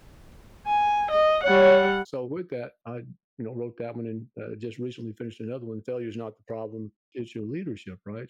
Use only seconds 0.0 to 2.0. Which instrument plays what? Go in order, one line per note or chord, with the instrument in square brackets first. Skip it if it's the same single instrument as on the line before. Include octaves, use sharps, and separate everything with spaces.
[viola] G#5
D#5
[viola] G3 F#5 [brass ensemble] C#5